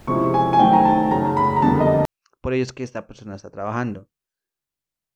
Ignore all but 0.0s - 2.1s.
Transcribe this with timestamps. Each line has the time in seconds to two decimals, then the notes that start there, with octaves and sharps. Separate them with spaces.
0.07 C3 F3 G#3 C#4 E4 C#6
0.34 G#5
0.53 G#5
0.59 D#3 F#3 A3 C4 G5
0.73 A#5
0.85 A5
1.11 F#2 C#3 F#3 A#5
1.37 B5
1.56 A#5
1.62 F2 D3 G3 A#3 A5
1.80 D#5